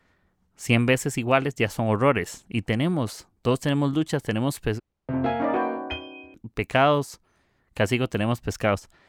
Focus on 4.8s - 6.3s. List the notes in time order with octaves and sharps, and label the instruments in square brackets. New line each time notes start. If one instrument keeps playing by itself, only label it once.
[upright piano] F2 C3
[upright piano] A#3 [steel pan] E5 G#5
[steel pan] C#4 D#4 D5
F#4 B4 G5
[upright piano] D#7 G7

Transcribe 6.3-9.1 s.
pecados, casi tenemos pescados,